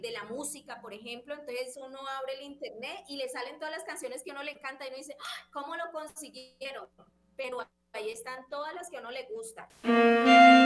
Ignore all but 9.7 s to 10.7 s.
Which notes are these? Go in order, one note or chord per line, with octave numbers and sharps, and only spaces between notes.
A#3
C4 F5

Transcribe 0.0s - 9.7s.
de la música, por ejemplo. Entonces uno abre el internet y le salen todas las canciones que uno le encanta y uno dice, ah, ¿cómo lo consiguieron? Pero ahí están todas las que a uno le gusta.